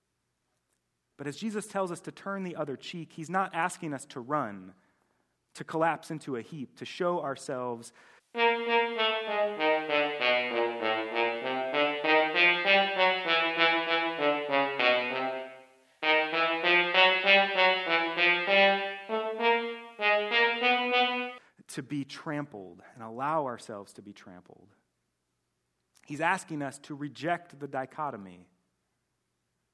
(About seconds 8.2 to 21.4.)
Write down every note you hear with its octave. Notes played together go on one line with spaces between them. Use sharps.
A#3
A#3
A3
G#3
D#3
D3
B2
A#2
A2
A#2
C3
D3
D#3
F3
G3
F#3
E3
E3
E3
D3
C#3
B2
C3
D#3
E3
F3
F#3
G3
F#3
E3
F3
G3
A3
A#3
G#3
A#3
B3
B3